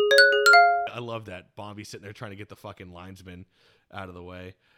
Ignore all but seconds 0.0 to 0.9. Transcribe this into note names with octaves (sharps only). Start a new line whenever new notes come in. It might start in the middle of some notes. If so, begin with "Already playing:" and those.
Already playing: G#4
C#5
F#6
G#4
F6
F5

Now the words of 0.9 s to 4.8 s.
I love that Bonvie sitting there trying to get the fucking linesman out of the way.